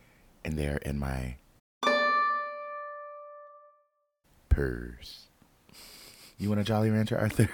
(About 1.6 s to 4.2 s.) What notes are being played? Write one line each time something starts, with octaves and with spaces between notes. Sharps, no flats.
D5 D6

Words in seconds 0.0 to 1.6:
and they're in my